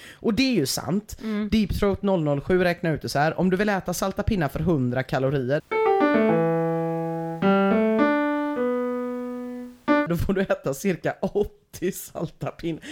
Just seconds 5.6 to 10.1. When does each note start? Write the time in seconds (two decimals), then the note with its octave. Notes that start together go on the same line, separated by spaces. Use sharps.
5.71 A4
5.86 G4
6.00 D4
6.14 A3
6.29 E3
7.42 G3
7.71 A3
7.99 D4
8.56 B3
9.88 D4